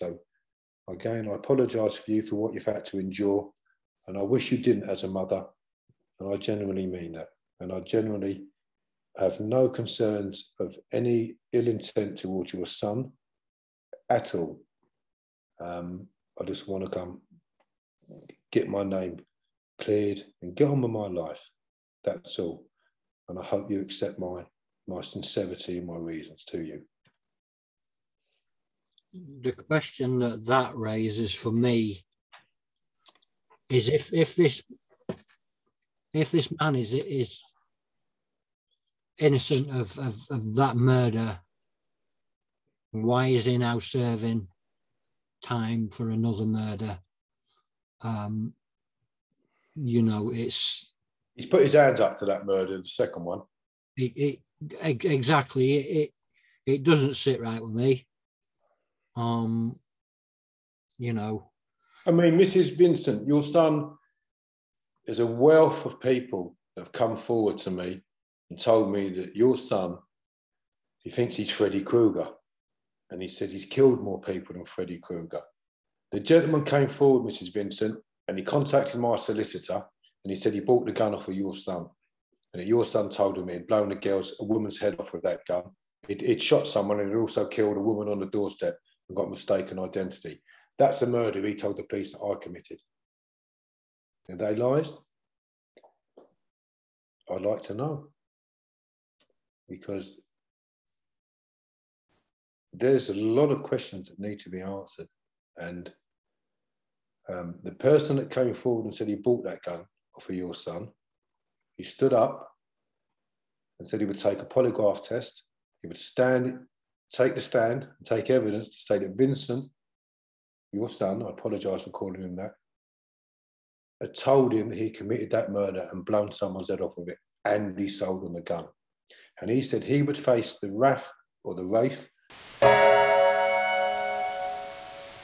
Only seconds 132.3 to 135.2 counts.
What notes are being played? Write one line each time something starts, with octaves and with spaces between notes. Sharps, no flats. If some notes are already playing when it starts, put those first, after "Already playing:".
G#3 C#5 E5 F#5 A#5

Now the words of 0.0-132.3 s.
So again, I apologise for you for what you've had to endure. And I wish you didn't as a mother. And I genuinely mean that. And I genuinely have no concerns of any ill intent towards your son at all. Um, I just want to come get my name cleared and get on with my life. That's all. And I hope you accept my my sincerity and my reasons to you. The question that that raises for me is if if this if this man is is innocent of, of, of that murder, why is he now serving time for another murder? Um, you know, it's he's put his hands up to that murder, the second one. It, it exactly it, it, it doesn't sit right with me. Um, you know. I mean, Mrs. Vincent, your son is a wealth of people that have come forward to me and told me that your son, he thinks he's Freddy Krueger. And he says he's killed more people than Freddy Krueger. The gentleman came forward, Mrs. Vincent, and he contacted my solicitor and he said he bought the gun off of your son. And your son told him he'd blown a girl's, a woman's head off with that gun. It, it shot someone and it also killed a woman on the doorstep and got mistaken identity. That's the murder he told the police that I committed. Are they lies? I'd like to know. Because there's a lot of questions that need to be answered. And um, the person that came forward and said he bought that gun for your son, he stood up and said he would take a polygraph test. He would stand, take the stand, and take evidence to say that Vincent, your son, I apologise for calling him that, had told him he committed that murder and blown someone's head off with it, and he sold him the gun. And he said he would face the wrath or the wraith